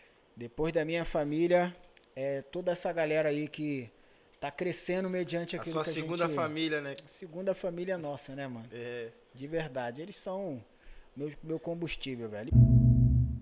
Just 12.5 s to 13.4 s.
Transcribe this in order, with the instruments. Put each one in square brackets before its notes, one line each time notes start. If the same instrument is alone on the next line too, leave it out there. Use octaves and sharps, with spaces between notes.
[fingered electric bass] D1 A#1 B2 A3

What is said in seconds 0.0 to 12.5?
Depois da minha família, é toda essa galera aí que tá crescendo mediante A aquilo sua que a segunda gente... família, né? Segunda família nossa, né, mano? É. De verdade. Eles são meu, meu combustível, velho.